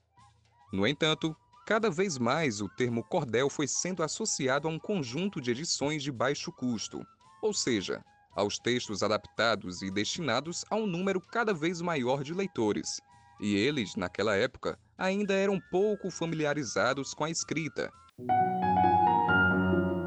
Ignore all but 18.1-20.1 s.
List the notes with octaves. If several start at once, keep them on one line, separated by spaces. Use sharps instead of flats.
B2
F#5
F#3
F#2 G#5
F#5
F3 G#5
A#3 A#5
F#2 F6
F#2
F3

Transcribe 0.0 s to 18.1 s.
No entanto, cada vez mais o termo cordel foi sendo associado a um conjunto de edições de baixo custo, ou seja, aos textos adaptados e destinados a um número cada vez maior de leitores. e eles, naquela época, ainda eram pouco familiarizados com a escrita.